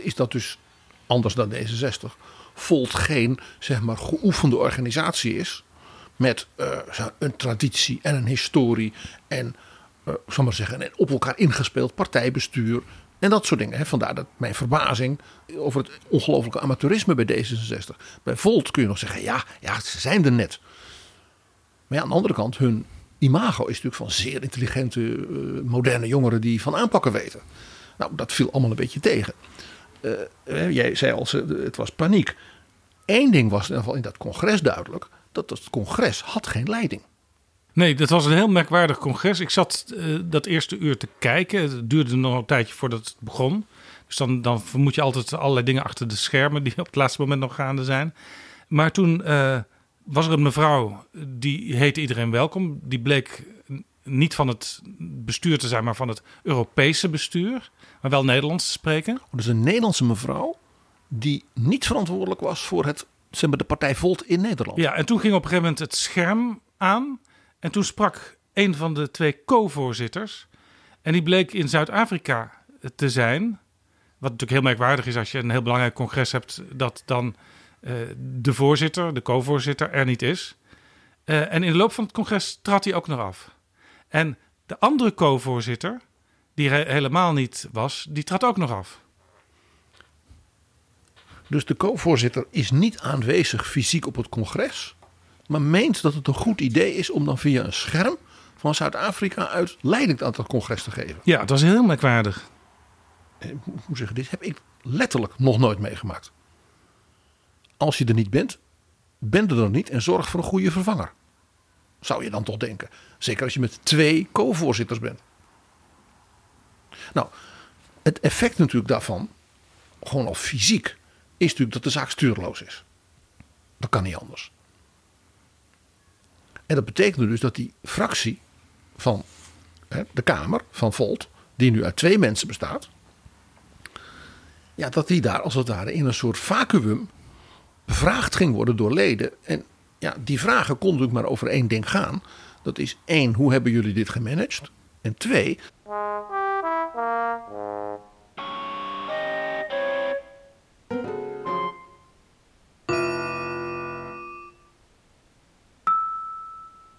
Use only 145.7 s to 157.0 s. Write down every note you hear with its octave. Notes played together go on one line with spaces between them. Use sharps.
G#3
G4
E4
A#3
G#2
G2 C#5
C#4 G4 D#5
C4 E4 C#5
B3 C4 A#4
C#3 G#3 F#4 A4
C#3 F3 F#3 C6
F1 E4 F4 D6 D#7
E6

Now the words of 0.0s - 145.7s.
is dat dus anders dan D66 Volt geen zeg maar geoefende organisatie is met eh, een traditie en een historie en eh, zal maar zeggen een op elkaar ingespeeld partijbestuur en dat soort dingen. Hè. Vandaar dat mijn verbazing over het ongelooflijke amateurisme bij D66. Bij Volt kun je nog zeggen, ja, ja, ze zijn er net. Maar ja, aan de andere kant, hun imago is natuurlijk van zeer intelligente, eh, moderne jongeren die van aanpakken weten. Nou, dat viel allemaal een beetje tegen. Eh, eh, jij zei al, het was paniek. Eén ding was in ieder geval in dat congres duidelijk: dat het congres had geen leiding. Nee, dat was een heel merkwaardig congres. Ik zat eh, dat eerste uur te kijken. Het duurde nog een tijdje voordat het begon. Dus dan, dan vermoed je altijd allerlei dingen achter de schermen die op het laatste moment nog gaande zijn. Maar toen was er een mevrouw, die heette iedereen welkom. Die bleek niet van het bestuur te zijn, maar van het Europese bestuur. Maar wel Nederlands te spreken. Dus een Nederlandse mevrouw die niet verantwoordelijk was voor het, zeg maar, de partij Volt in Nederland. Ja, en toen ging op een gegeven moment het scherm aan. En toen sprak een van de twee co-voorzitters. En die bleek in Zuid-Afrika te zijn. Wat natuurlijk heel merkwaardig is als je een heel belangrijk congres hebt. dat dan eh, de voorzitter, de co-voorzitter, er niet is. Eh, en in de loop van het congres trad hij ook nog af. En de andere co-voorzitter, die er helemaal niet was, die trad ook nog af. Dus de co-voorzitter is niet aanwezig fysiek op het congres. Maar meent dat het een goed idee is om dan via een scherm van Zuid-Afrika uit leiding aan het congres te geven. Ja, het was heel merkwaardig. Eh, Hoe zeg je dit? Heb ik letterlijk nog nooit meegemaakt. Als je er niet bent, ben er dan niet en zorg voor een goede vervanger. Zou je dan toch denken. Zeker als je met twee co-voorzitters bent. Nou, het effect natuurlijk daarvan, gewoon al fysiek, is natuurlijk dat de zaak stuurloos is. Dat kan niet anders. En dat betekent dus dat die fractie van hè, de Kamer, van Volt, die nu uit twee mensen bestaat, ja, dat die daar als het ware in een soort vacuüm bevraagd ging worden door leden. En ja, die vragen konden natuurlijk maar over één ding gaan. Dat is één, hoe hebben jullie dit gemanaged? En twee,